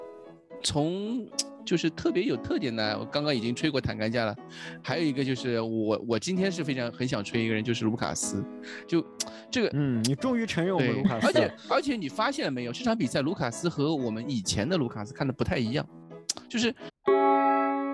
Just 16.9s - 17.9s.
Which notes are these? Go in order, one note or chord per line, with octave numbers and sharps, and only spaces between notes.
C#4 G4 E5 G#5